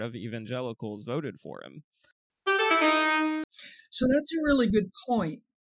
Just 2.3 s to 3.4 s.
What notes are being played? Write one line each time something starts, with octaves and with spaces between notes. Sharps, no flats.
G4
A4
E4
D#4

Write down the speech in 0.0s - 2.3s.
of, evangelicals, voted for him.